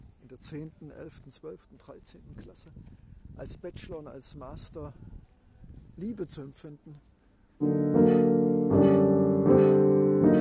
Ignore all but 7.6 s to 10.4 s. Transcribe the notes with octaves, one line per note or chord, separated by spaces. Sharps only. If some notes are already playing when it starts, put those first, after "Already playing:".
Already playing: D3 F#3 A#3 D#4
D3 F#3 A#3
F#2 D3 G3 D4
D3 G3 C4
D3 F#3 A#3 D#4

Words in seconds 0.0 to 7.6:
in der 10., 11., 12., 13. Klasse, als Bachelor und als Master Liebe zu empfinden,